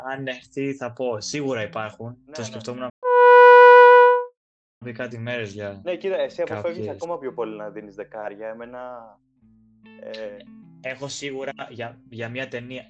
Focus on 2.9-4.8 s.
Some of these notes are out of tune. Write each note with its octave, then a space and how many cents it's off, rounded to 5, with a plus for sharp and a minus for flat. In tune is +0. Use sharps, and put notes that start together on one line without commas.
B4 -10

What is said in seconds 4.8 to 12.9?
πριν κάτι μέρες για Ναι, κοίτα, εσύ αποφεύγεις ακόμα πιο πολύ να δίνεις δεκάρια. Εμένα... Ε, έχω σίγουρα για, για μια ταινία.